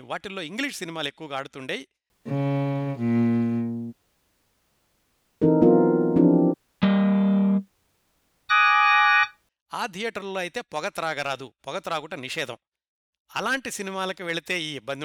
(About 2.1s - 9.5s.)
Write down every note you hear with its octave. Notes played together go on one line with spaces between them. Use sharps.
C#3
A#2
E3 C4 D#4 A4 A#4
F#3 B3 C4 F4 A#4
F3 C4 D4 E4 G4
G3 A#3 D#5
G#5 D6 D#6 F#6 A#6